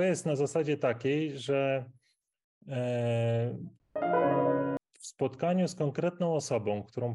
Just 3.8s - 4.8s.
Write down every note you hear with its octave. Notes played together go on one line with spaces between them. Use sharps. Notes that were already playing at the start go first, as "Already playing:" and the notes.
D#5
F3 F5
B4
C#3 C#5
D#5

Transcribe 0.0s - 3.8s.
jest na zasadzie takiej, że e,